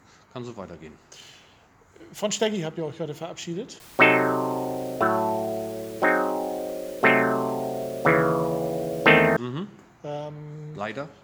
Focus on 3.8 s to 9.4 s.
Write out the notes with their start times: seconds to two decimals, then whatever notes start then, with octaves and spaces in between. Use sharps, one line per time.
3.99 C3 F#3 C4 D#4 A4
5.01 A2 F#3 A3
6.02 F#3 C4 D#4 G#4
7.03 C3 F#3 A3 C4 D#4
8.05 D#2 C#3 E3
9.06 E2 D#3 A3 C4 D#4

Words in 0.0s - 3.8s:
kann so weitergehen. Von Steggy habt ihr euch heute verabschiedet.